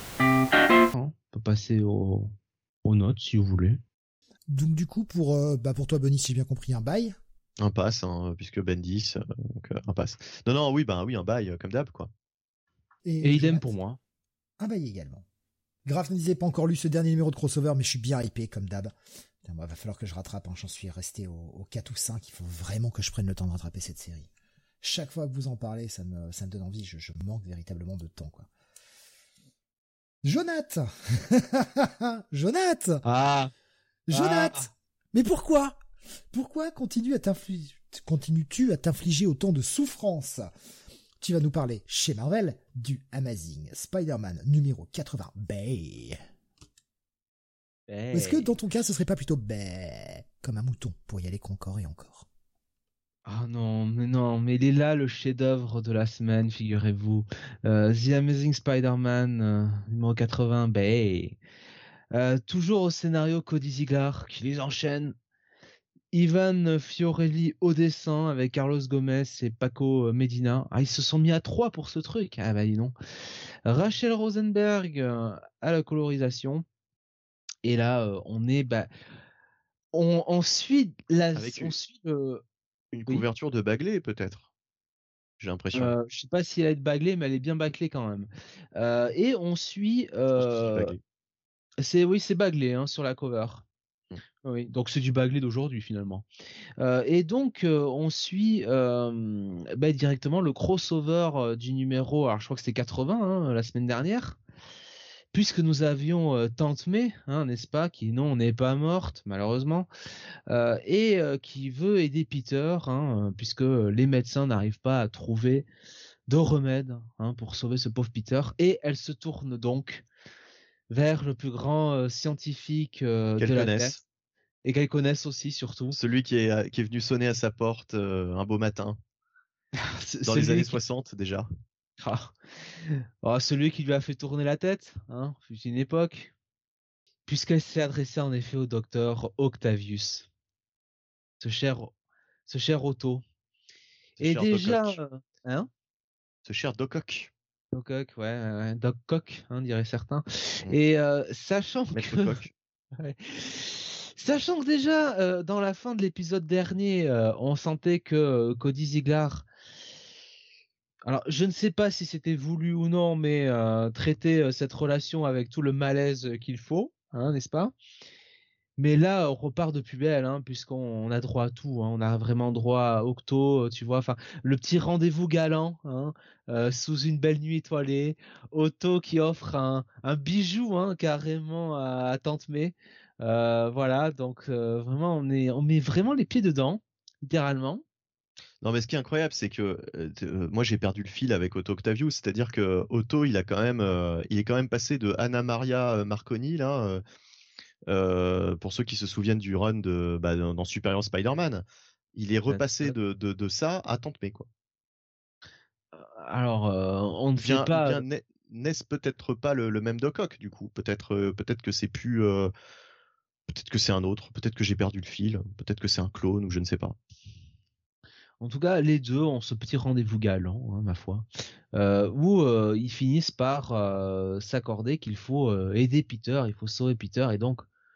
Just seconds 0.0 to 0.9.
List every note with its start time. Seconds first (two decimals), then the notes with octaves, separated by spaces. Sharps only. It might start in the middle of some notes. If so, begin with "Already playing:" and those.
0.20 C3 G4
0.52 D4 F#4 D#5 F5 G5
0.69 A#3 F4 C5 E5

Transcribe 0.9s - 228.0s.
Hein. On peut passer aux aux notes si vous voulez. Donc du coup pour bah pour toi Benny, si j'ai bien compris un bail. Un pass, hein, puisque Bendis, euh, donc euh, un pass. Non, non, oui, ben oui, un bail, euh, comme d'hab, quoi. Et, idem pour moi. Un bail également. Graf ne disait pas encore lu ce dernier numéro de crossover, mais je suis bien hypé, comme d'hab. Moi, va falloir que je rattrape, hein. j'en suis resté au, au 4 ou 5, il faut vraiment que je prenne le temps de rattraper cette série. Chaque fois que vous en parlez, ça me, ça me donne envie, je, je manque véritablement de temps, quoi. Jonath Jonath Ah Jonath ah. Mais pourquoi? Pourquoi à continues-tu à t'infliger autant de souffrance Tu vas nous parler chez Marvel du Amazing Spider-Man numéro 80 Bay. Est-ce que dans ton cas ce serait pas plutôt Bay comme un mouton pour y aller encore et encore? Ah non, mais non, mais il est là le chef-d'œuvre de la semaine, figurez-vous. Euh, The Amazing Spider-Man euh, numéro 80 Bay. Euh, toujours au scénario Cody Ziegler qui les enchaîne Ivan Fiorelli au dessin avec Carlos Gomez et Paco Medina. Ah, ils se sont mis à trois pour ce truc. Ah bah dis non. Rachel Rosenberg euh, à la colorisation. Et là, euh, on est, bah, on, suit la, avec on une, suit euh, une couverture de Bagley peut-être. J'ai l'impression. Euh, je sais pas si elle est baglée, mais elle est bien bâclée quand même. et on suit. c'est oui, c'est Bagley hein, sur la cover. Oui, donc c'est du Bagley d'aujourd'hui finalement. Euh, et donc euh, on suit euh, bah, directement le crossover euh, du numéro, alors je crois que c'était 80 hein, la semaine dernière, puisque nous avions euh, Tante May, hein, n'est-ce pas, qui non n'est pas morte malheureusement, et qui veut aider Peter, hein, puisque les médecins n'arrivent pas à trouver de remède hein, pour sauver ce pauvre Peter, et elle se tourne donc vers le plus grand euh, scientifique euh, de la Terre. Et qu'elle connaisse aussi, surtout. Celui qui est, qui est venu sonner à sa porte euh, un beau matin. dans les années 60 déjà. Ah. Oh, celui qui lui a fait tourner la tête, hein, fut une époque. Puisqu'elle s'est adressée en effet au docteur Octavius. Ce cher, ce cher Otto. Et déjà, hein? Ce cher Dococ. Doc Cock, ouais, Doc Cock, hein, dirait certains. Mm. Et euh, sachant que, ouais. Sachant que déjà euh, dans la fin de l'épisode dernier, euh, on sentait que Cody Ziegler alors je ne sais pas si c'était voulu ou non, mais traiter cette relation avec tout le malaise qu'il faut, hein, n'est-ce pas? Mais là, on repart de plus belle, hein, puisqu'on a droit à tout. Hein. On a vraiment droit à Octo, tu vois. Enfin, le petit rendez-vous galant, hein, euh, sous une belle nuit étoilée. Otto qui offre un, bijou, carrément à, Tante May. Euh, voilà, donc euh, vraiment, on met vraiment les pieds dedans, littéralement. Non, mais ce qui est incroyable, c'est que moi j'ai perdu le fil avec Otto Octavius, c'est-à-dire que Otto, il a il est quand même passé de Anna Maria Marconi là euh, pour ceux qui se souviennent du run de bah, dans Superior Spider-Man, il est repassé de, de, de ça à Tante May quoi. Euh, alors euh, on ne vient pas. N'est-ce peut-être pas le, même Doc Ock du coup? Peut-être peut-être que c'est plus peut-être que c'est un autre, peut-être que j'ai perdu le fil, peut-être que c'est un clone ou je ne sais pas. En tout cas, les deux ont ce petit rendez-vous galant, hein, ma foi, euh, où ils finissent par s'accorder qu'il faut aider Peter, il faut sauver Peter, et donc